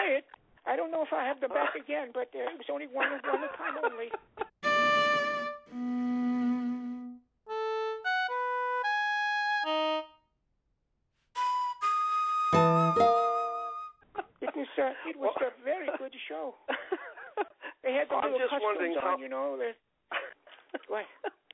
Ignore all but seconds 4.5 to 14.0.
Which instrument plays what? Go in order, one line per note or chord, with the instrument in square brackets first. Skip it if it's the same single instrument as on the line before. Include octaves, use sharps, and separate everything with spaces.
[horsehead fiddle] D5
B3
[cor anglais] A4
F#5
B4
G#5
D#4
[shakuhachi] B5
D#6
[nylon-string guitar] E3 A5
A#4 F5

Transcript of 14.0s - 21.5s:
It was uh, it was a very good show. They had the I'm little costumes on, how- you know. The, what?